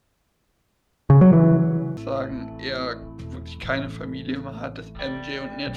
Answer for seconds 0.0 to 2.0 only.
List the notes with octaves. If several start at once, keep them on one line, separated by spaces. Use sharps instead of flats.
C#3
F#3
E3